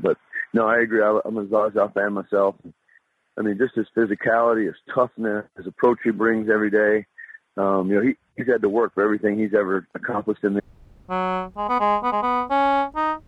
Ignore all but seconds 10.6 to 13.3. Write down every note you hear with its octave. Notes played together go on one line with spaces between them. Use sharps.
F#3
G#3
B3
G#3
B3
G#3
B3
C#4
D#4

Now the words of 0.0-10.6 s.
But no, I agree. I, I'm a Zaza fan myself. I mean, just his physicality, his toughness, his approach he brings every day. Um, you know, he, he's had to work for everything he's ever accomplished in the